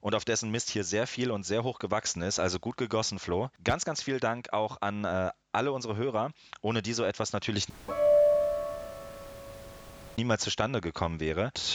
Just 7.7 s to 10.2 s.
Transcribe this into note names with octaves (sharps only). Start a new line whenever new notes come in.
C#5 D5 E5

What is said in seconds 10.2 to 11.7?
niemals zustande gekommen wäre.